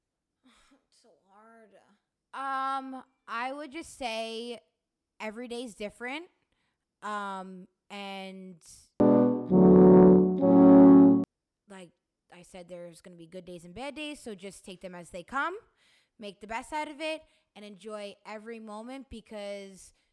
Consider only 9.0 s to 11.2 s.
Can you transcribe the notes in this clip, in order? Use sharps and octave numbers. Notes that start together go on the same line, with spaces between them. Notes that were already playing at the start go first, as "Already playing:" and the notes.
Already playing: B2 G#3 D4
E2 D3 F#3 A3
A2 F#3 C#4